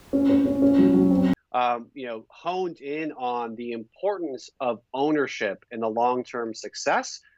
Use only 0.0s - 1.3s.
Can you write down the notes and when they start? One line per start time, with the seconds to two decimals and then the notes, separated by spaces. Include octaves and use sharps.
0.13 C#4
0.30 C#4
0.46 C#4
0.62 C#4
0.79 F#3
0.94 F#3
1.11 C4